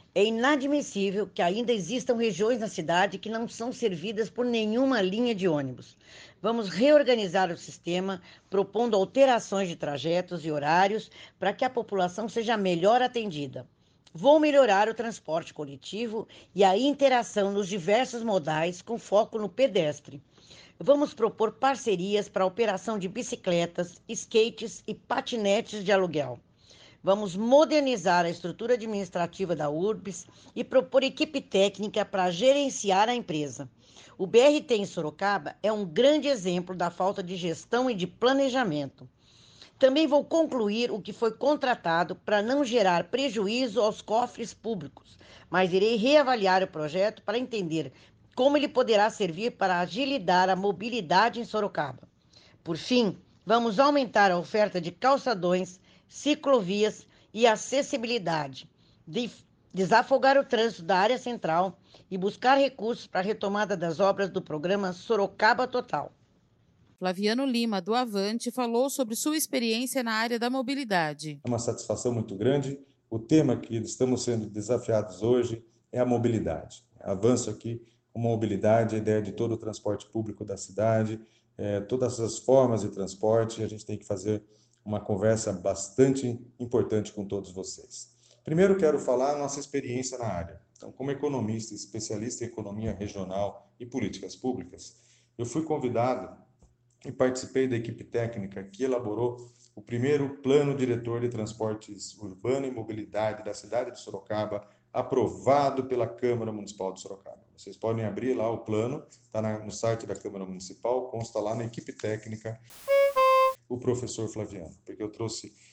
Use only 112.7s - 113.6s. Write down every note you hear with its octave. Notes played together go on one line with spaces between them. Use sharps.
C#5
C5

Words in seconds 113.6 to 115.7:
o professor Flaviano, porque eu trouxe